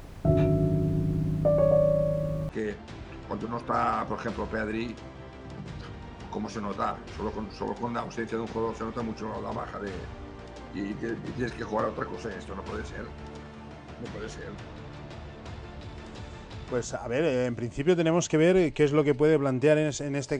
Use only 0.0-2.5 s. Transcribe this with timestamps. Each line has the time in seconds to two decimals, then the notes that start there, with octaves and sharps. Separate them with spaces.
0.25 G#1 F#2 D3 F#3 E5
1.45 D5
1.58 C#5
1.71 D5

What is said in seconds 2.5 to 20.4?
que cuando no está, por ejemplo, Pedri, ¿cómo se nota? Solo con, solo con la ausencia de un jugador se nota mucho la baja de. Y, tienes que jugar a otra cosa, esto no puede ser. No puede ser. Pues a ver, eh, en principio tenemos que ver qué es lo que puede plantear en, es- en este